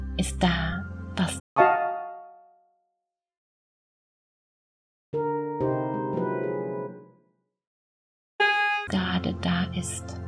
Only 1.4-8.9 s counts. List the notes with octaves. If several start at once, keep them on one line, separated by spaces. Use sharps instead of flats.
F#4 D#5 F5 A5 C#6 D#6
D3 A#4
C3 D#4 E4 G4 C5
G#3
F3 F#3 A#3 E4 B4
G#4
G#4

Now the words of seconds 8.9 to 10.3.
gerade da ist